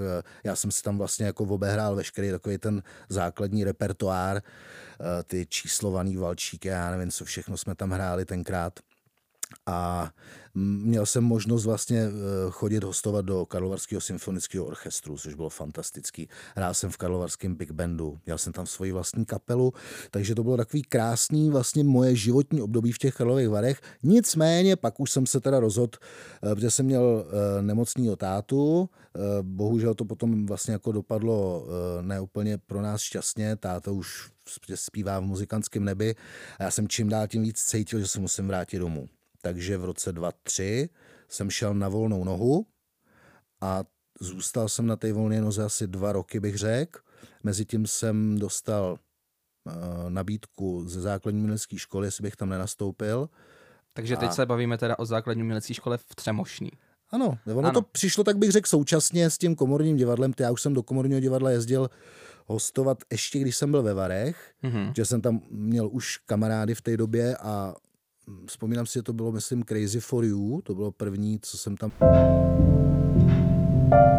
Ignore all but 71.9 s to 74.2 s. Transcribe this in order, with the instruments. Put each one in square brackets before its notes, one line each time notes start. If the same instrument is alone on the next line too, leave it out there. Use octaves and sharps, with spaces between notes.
[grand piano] F1 F2 D3 C5 E5
F1 F2 D3
G1 F2 C3 F3
G1 F2 C3 F3
D5 F5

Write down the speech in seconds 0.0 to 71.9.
Eh, já jsem si tam vlastně jako obehrál veškerý takový ten základní repertoár, eh, ty číslovaný valčíky, já nevím, co všechno jsme tam hráli tenkrát a měl jsem možnost vlastně eh, chodit hostovat do Karlovarského symfonického orchestru, což bylo fantastický. Hrál jsem v Karlovarském Big Bandu, měl jsem tam svoji vlastní kapelu, takže to bylo takový krásný vlastně moje životní období v těch Karlových Varech. Nicméně pak už jsem se teda rozhodl, eh, protože jsem měl eh, nemocný tátu, bohužel to potom vlastně jako dopadlo neúplně pro nás šťastně, táta už zpívá v muzikantském nebi a já jsem čím dál tím víc cítil, že se musím vrátit domů. Takže v roce 2003 jsem šel na volnou nohu a zůstal jsem na té volné noze asi dva roky, bych řekl. Mezitím jsem dostal uh, nabídku ze základní umělecké školy, jestli bych tam nenastoupil. Takže teď a... se bavíme teda o základní umělecké škole v Třemošní. Ano, ono ano. to přišlo, tak bych řekl, současně s tím komorním divadlem. Já už jsem do komorního divadla jezdil hostovat ještě, když jsem byl ve Varech, mm-hmm. že jsem tam měl už kamarády v té době a vzpomínám si, že to bylo, myslím, Crazy for You, to bylo první, co jsem tam